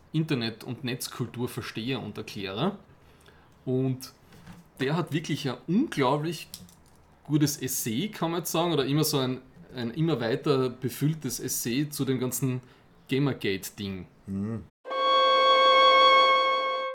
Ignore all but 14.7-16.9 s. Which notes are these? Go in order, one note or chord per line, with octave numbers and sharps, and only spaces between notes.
C5 C#6